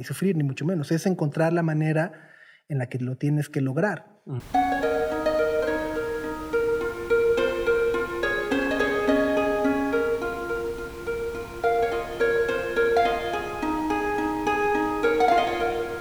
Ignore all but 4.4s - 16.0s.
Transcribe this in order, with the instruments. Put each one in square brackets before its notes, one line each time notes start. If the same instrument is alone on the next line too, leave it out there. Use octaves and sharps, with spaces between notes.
[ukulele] C#4 F#5
C#5
A#4 D#5
D#4
D#5
A#4
C5
D#4 C#5
A#4
D#4
A#4
F4
A#4
F4 C5
A#4
F4
G#4 C#5
C#4 C5
D#5
G#4 C#5
C#4 D#5
G#4
C#4
A#4
F4
A#4
F4
A#4
F4
A#4 F5
C#5
F4 D#5
A#4 C#5
F4 C5
A#4 C#5
F5
F4 D#5
G#4
D#4
G#4
D#4
G#4
D#4
A#4 C#5
F#5
F4 F5
D#5
C#5
A#4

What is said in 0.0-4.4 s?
sufrir, ni mucho menos. Es encontrar la manera en la que lo tienes que lograr.